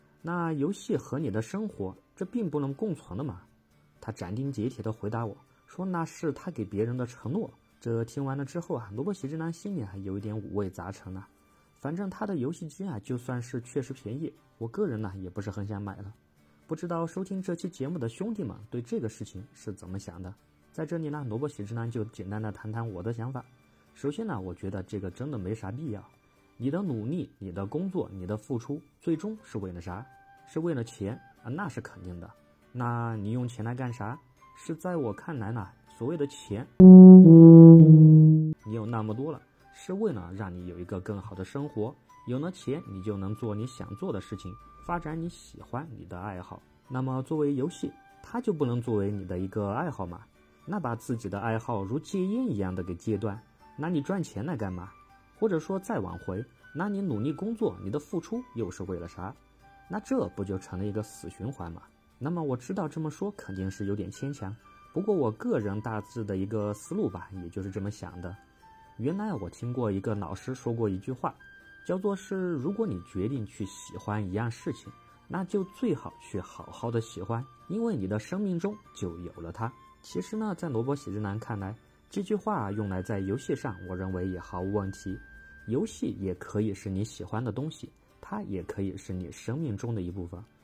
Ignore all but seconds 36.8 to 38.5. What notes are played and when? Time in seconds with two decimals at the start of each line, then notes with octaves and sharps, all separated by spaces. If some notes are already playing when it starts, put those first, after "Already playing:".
Already playing: F#3
37.25 E3
37.81 D#3